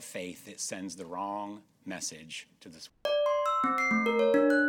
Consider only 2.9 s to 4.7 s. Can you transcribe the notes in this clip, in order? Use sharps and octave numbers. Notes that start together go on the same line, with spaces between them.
D5
C6
E6
C4
C7
A3
A#4
C#5
D4
F#6